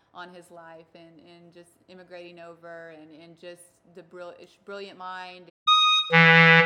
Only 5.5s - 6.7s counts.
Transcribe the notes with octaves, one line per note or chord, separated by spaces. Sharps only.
D#6
E3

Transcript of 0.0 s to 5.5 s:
on his life, and, and just immigrating over, and, and just the brill- brilliant mind